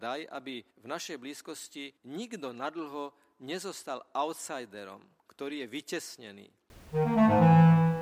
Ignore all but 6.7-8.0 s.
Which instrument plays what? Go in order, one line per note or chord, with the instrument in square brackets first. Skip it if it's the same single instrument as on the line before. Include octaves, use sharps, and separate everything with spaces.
[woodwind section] D#3
A#3
A3
G#2
E3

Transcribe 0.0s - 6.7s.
daj, aby v našej blízkosti nikto nadlho nezostal outsiderom, ktorý je vytesnený,